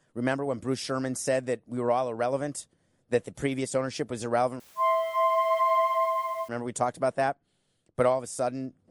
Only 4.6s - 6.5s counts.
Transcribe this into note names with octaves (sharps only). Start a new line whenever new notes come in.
E5 C6